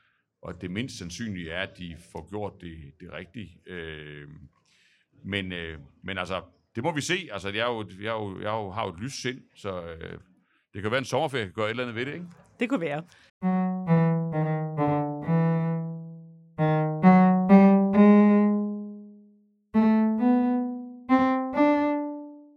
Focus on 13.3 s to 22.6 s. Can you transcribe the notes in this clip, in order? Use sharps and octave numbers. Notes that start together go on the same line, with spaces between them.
F#3
E3
D#3
D3
E3
D#3
F#3
G3
G#3
A3
B3
C4
D4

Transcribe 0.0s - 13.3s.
og det mindst sandsynlige er, at de får gjort det, det rigtige. Øh, men, øh, men altså, det må vi se. Altså, jeg, er jo, jeg, er jo, jeg er jo, har jo et lys sind, så øh, det kan være en sommerferie, kan gøre et eller andet ved det, ikke? Det kunne være.